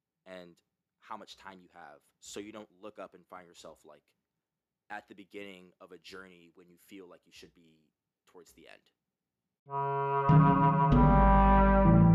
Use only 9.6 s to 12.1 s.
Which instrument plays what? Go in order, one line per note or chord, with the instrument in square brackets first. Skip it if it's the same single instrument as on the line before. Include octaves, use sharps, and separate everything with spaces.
[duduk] C#3
[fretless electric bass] D#3 F#3 C#4
[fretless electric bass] G#1 D3 B3 [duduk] G3
[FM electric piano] A2 E3